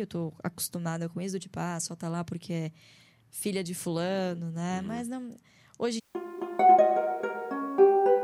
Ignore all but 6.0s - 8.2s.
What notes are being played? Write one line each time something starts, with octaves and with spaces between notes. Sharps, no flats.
F4
F4
F#5
F4
D#5
A#4
A#4
C#4
G4
B4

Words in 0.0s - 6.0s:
Eu tô acostumada com isso, do tipo, ah, só tá lá porque é filha de fulano, né? Uhum. Mas não... Hoje